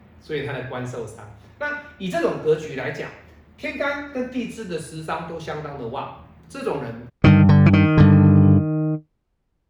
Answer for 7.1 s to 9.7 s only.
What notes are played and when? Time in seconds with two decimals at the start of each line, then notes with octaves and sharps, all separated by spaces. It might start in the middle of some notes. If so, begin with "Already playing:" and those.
7.24 G2 D3 D#3
7.49 D3
7.66 E3
7.73 D#3
7.97 G2 D3